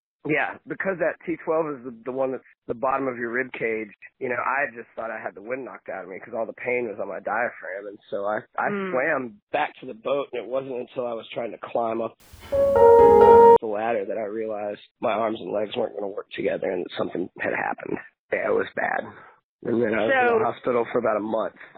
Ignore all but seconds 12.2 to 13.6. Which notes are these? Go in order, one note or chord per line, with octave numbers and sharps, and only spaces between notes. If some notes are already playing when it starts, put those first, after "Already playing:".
C#5
A#4
G#4
A#4